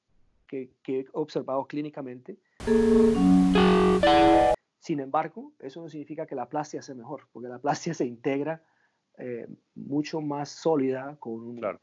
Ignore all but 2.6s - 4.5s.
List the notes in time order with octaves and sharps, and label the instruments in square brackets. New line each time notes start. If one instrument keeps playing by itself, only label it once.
[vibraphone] A#3 G#4 A4
F#3 C#4
[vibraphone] F#3 [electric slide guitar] F#4 G#4
[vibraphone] E4 G#4 [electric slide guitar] D5 F#5
[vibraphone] B4 D#5 G#5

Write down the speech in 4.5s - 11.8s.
Sin embargo, eso no significa que la plastia sea mejor, porque la plastia se integra eh, mucho más sólida con,